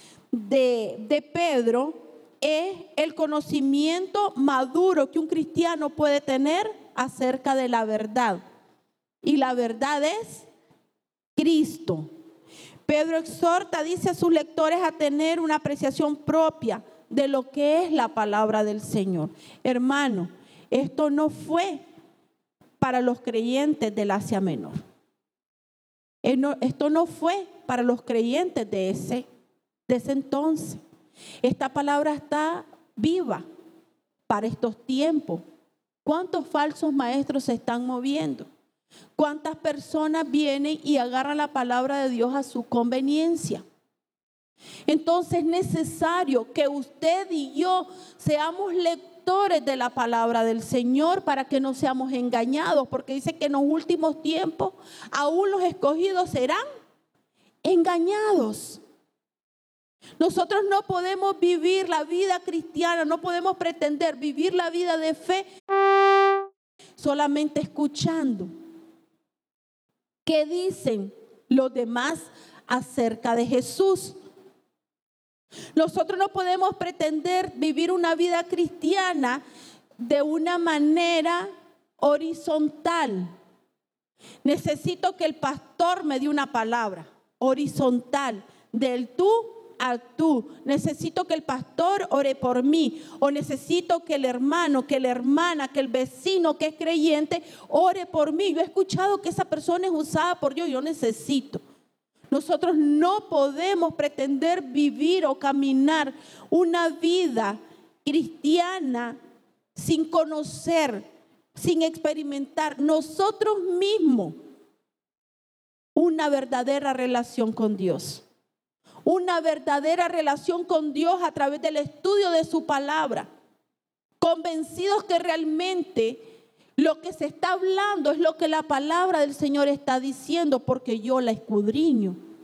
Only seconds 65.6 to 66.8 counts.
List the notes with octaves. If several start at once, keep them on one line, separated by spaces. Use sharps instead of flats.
G4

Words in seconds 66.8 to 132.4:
solamente escuchando. ¿Qué dicen los demás acerca de Jesús? Nosotros no podemos pretender vivir una vida cristiana de una manera horizontal. Necesito que el pastor me dé una palabra horizontal, del tú al tú. Necesito que el pastor ore por mí o necesito que el hermano, que la hermana, que el vecino que es creyente ore por mí. Yo he escuchado que esa persona es usada por Dios, yo necesito. Nosotros no podemos pretender vivir o caminar una vida cristiana sin conocer, sin experimentar nosotros mismos una verdadera relación con Dios. Una verdadera relación con Dios a través del estudio de su palabra. Convencidos que realmente lo que se está hablando es lo que la palabra del Señor está diciendo porque yo la escudriño,